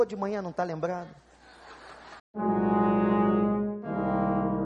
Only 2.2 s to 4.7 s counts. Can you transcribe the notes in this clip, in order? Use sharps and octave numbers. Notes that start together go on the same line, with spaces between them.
C2 A#2 F#3 G#3
C2 C3 D#3 G3 G#3 A#3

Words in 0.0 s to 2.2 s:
de manhã, não está lembrado?